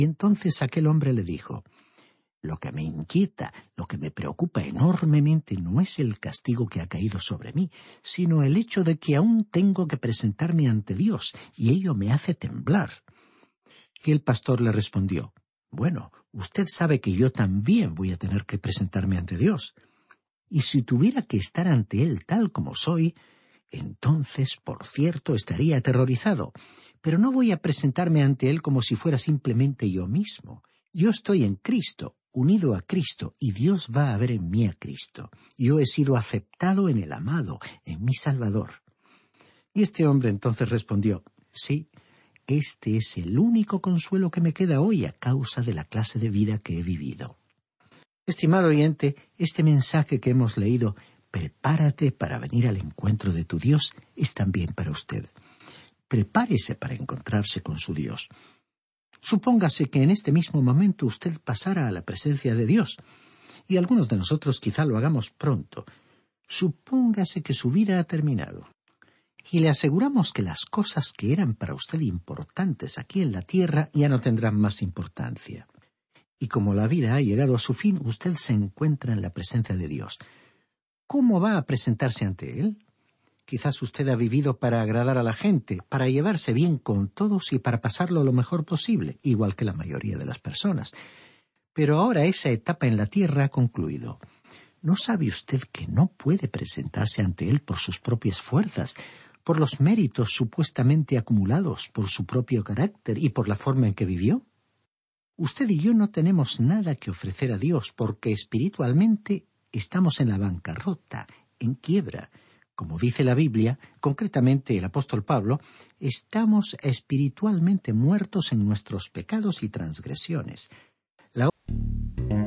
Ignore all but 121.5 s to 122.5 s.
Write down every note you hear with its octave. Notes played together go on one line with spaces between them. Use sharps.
D1
B1
G#2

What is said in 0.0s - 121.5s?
entonces aquel hombre le dijo Lo que me inquieta, lo que me preocupa enormemente no es el castigo que ha caído sobre mí, sino el hecho de que aún tengo que presentarme ante Dios, y ello me hace temblar. Y el pastor le respondió Bueno, usted sabe que yo también voy a tener que presentarme ante Dios. Y si tuviera que estar ante Él tal como soy, entonces, por cierto, estaría aterrorizado. Pero no voy a presentarme ante Él como si fuera simplemente yo mismo. Yo estoy en Cristo, unido a Cristo, y Dios va a ver en mí a Cristo. Yo he sido aceptado en el amado, en mi Salvador. Y este hombre entonces respondió, sí, este es el único consuelo que me queda hoy a causa de la clase de vida que he vivido. Estimado oyente, este mensaje que hemos leído, prepárate para venir al encuentro de tu Dios, es también para usted prepárese para encontrarse con su Dios. Supóngase que en este mismo momento usted pasara a la presencia de Dios, y algunos de nosotros quizá lo hagamos pronto. Supóngase que su vida ha terminado, y le aseguramos que las cosas que eran para usted importantes aquí en la tierra ya no tendrán más importancia. Y como la vida ha llegado a su fin, usted se encuentra en la presencia de Dios. ¿Cómo va a presentarse ante Él? Quizás usted ha vivido para agradar a la gente, para llevarse bien con todos y para pasarlo lo mejor posible, igual que la mayoría de las personas. Pero ahora esa etapa en la tierra ha concluido. ¿No sabe usted que no puede presentarse ante él por sus propias fuerzas, por los méritos supuestamente acumulados, por su propio carácter y por la forma en que vivió? Usted y yo no tenemos nada que ofrecer a Dios porque espiritualmente estamos en la bancarrota, en quiebra, como dice la Biblia, concretamente el apóstol Pablo, estamos espiritualmente muertos en nuestros pecados y transgresiones. La